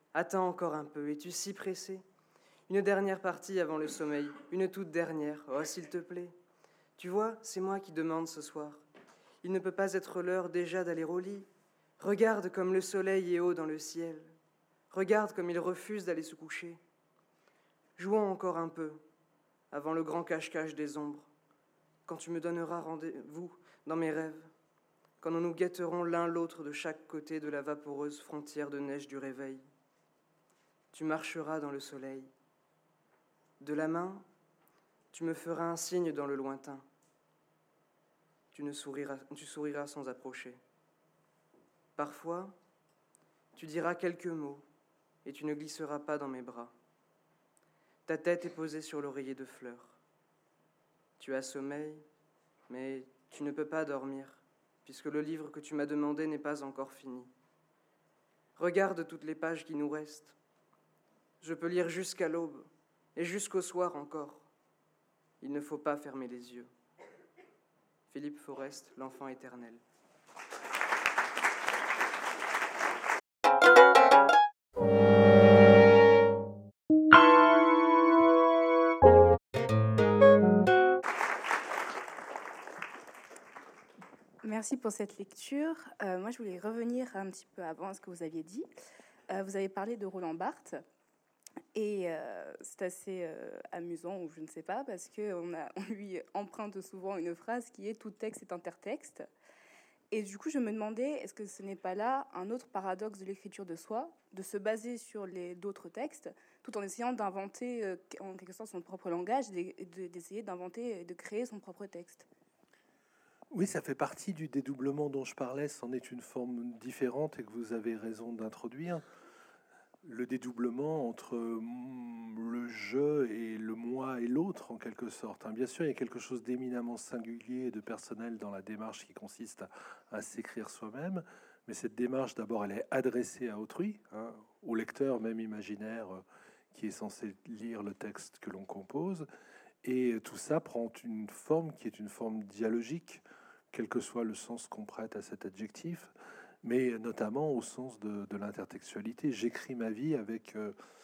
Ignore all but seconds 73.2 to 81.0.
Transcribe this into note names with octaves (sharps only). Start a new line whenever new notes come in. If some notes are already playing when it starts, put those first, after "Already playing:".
C#3 C4
B3 F4 F5
C#4 F#4 B4 F5
A3 A#3 C4 C#4
C#3 G3 C#4
F5 G#5
G#2 G3 C#4 A#4
D#4
E4 B4 A5 C6 C#6 F6
F2 A#3 G#4 C5 G#5
C3 A3 A#3
A2
G#2 G#3 A#4
C#5
F#3
C4 F#4